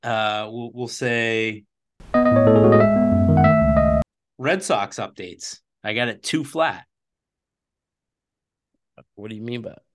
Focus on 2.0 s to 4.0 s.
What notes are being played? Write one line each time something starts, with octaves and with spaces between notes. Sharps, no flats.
B3 D#5
D#5
A2 C#5
A2 A4
G#4
G#3 F#4
D#5
G#3 E5
B3
F#2
D#3
F#5
A3 E5
C#2
D#5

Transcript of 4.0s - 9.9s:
Red Sox updates. I got it two flat. What do you mean by